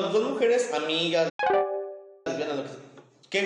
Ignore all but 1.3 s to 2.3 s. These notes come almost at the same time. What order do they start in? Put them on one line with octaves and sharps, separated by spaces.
G#5 C5 F#5 G4 D5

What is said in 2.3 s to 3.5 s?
lesbianas, lo que sea, qué